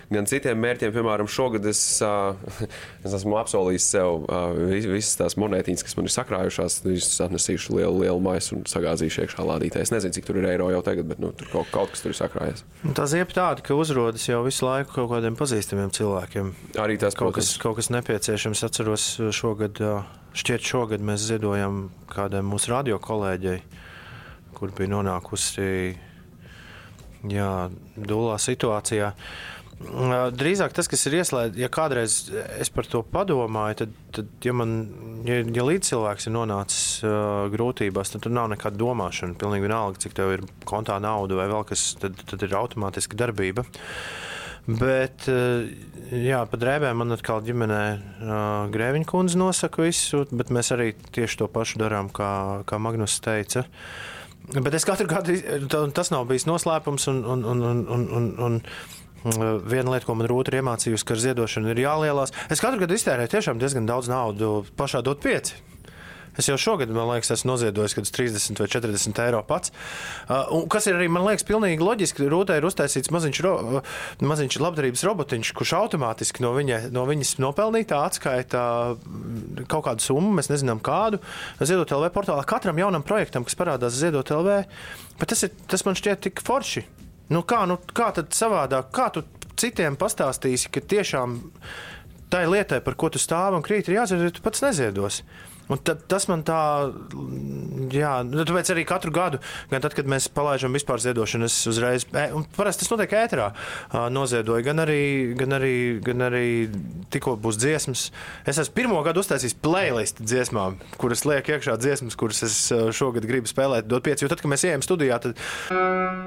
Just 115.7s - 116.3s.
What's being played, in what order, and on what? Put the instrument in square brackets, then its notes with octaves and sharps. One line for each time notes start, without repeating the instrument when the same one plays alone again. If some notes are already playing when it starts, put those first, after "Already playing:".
Already playing: [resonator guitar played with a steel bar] F#3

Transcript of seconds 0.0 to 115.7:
gan citiem mērķiem. Piemēram, šogad es, uh, es esmu apsolījis sev uh, vis- visas tās monētiņas, kas man ir sakrājušās, visas atnesīšu lielu, lielu maisu un sagāzīšu iekšā lādītē. Es nezinu, cik tur ir eiro jau tagad, bet nu, tur kaut, kaut kas tur ir sakrājies. Un Tā ziep tāda, ka uzrodas jau visu laiku kaut kādiem pazīstamiem cilvēkiem. Arī tas, kaut protams. kas, kaut kas nepieciešams. Atceros, šogad, ā, šķiet, šogad mēs ziedojam kādai mūsu radio kolēģei, kur bija nonākusi jā, dūlā situācijā. Drīzāk tas, kas ir ieslēgts, ja kādreiz es par to padomāju, tad, tad ja, man, ja, ja līdzcilvēks ir nonācis uh, grūtībās, tad tur nav nekāda domāšana. Pilnīgi vienalga, cik tev ir kontā nauda vai vēl kas, tad, tad ir automātiska darbība. Bet, eh, jā, pa drēbēm man atkal ģimenē uh, Grēviņa kundze nosaka visu, bet mēs arī tieši to pašu darām, kā, kā Magnus teica. Bet es katru gadu, ta- tas nav bijis noslēpums, un, un, un, un, un, un, un viena lieta, ko man rūta ir iemācījusi, ka ar ziedošanu ir jālielās. Es katru gadu iztērēju diezgan daudz naudas pašā dot pieci. Es jau šogad, man liekas, esmu noziedojis kaut kādus 30 vai 40 eiro pats. Uh, kas ir arī, man liekas, pilnīgi loģiski. Rūtē ir uztaisīts maziņš, ro, uh, maziņš labdarības robotiņš, kurš automātiski no, viņa, no viņas nopelnītā atskaita mm, kaut kādu summu, mēs nezinām kādu, Ziedot LV portālā katram jaunam projektam, kas parādās Ziedot LV. Bet tas, ir, tas man šķiet tik forši. Nu, kā, nu, kā tad savādāk, kā tu citiem pastāstīsi, ka tiešām tai lietai, par ko tu stāvi un krīt, ir jāzina, ja tu pats neziedos. Tad, tas man tā, jā, nu, tāpēc arī katru gadu, gan tad, kad mēs palaidām vispār ziedošanu, es uzreiz, e, un parasti tas notiek ēterā, noziedoju, gan arī, gan arī, gan arī tikko būs dziesmas. Es esmu pirmo gadu uztaisījis playlistu dziesmām, kuras liek iekšā dziesmas, kuras es šogad gribu spēlēt, dot pieci, jo tad, kad mēs ejam studijā, tad,